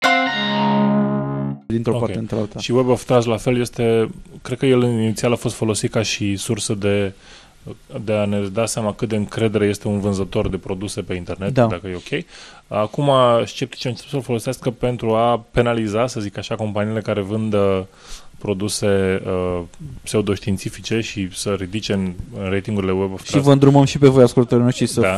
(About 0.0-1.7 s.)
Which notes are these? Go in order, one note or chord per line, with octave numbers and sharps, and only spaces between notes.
C4 F5 F#5 C6
C#2 G#3 A#5